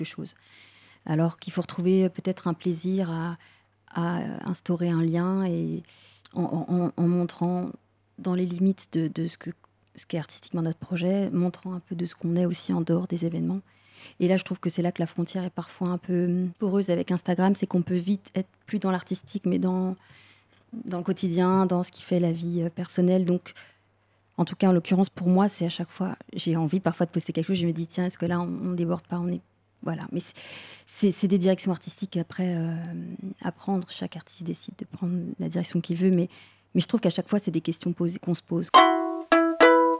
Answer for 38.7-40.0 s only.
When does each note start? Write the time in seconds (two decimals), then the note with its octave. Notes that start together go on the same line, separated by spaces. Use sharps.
38.74 E4 F#4 C6
39.32 E4
39.60 E4 B4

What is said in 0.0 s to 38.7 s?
chose. Alors qu'il faut retrouver peut-être un plaisir à, à, instaurer un lien et en, montrant dans les limites de, ce que qui artistiquement notre projet, montrant un peu de ce qu'on est aussi en dehors des événements. Et là, je trouve que c'est là que la frontière est parfois un peu hum, poreuse avec Instagram, c'est qu'on peut vite être plus dans l'artistique, mais dans, dans le quotidien, dans ce qui fait la vie euh, personnelle. Donc, en tout cas, en l'occurrence, pour moi, c'est à chaque fois, j'ai envie parfois de poster quelque chose, je me dis, tiens, est-ce que là, on, ne déborde pas on est... Voilà, mais c'est des directions artistiques après euh, à prendre. Chaque artiste décide de prendre la direction qu'il veut, mais mais je trouve qu'à chaque fois, c'est des questions qu'on se pose.